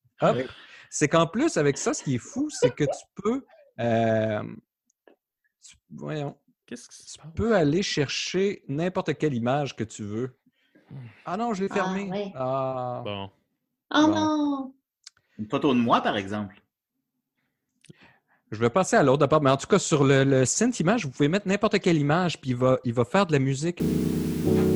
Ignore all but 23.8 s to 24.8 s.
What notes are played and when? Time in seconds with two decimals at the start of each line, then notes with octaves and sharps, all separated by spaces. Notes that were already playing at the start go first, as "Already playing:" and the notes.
Already playing: E2 D#3 F#3 A3
24.44 F#2 D#3 F#3 A3